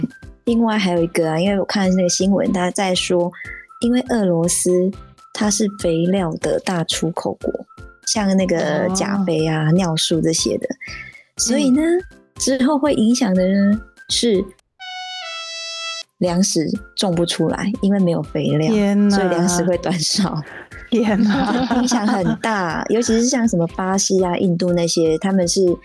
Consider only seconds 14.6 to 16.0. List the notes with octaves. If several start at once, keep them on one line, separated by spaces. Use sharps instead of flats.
F#5
E5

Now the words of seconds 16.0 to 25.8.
粮食种不出来，因为没有肥料，所以粮食会短少。天哪， 影响很大，尤其是像什么巴西啊、印度那些，他们是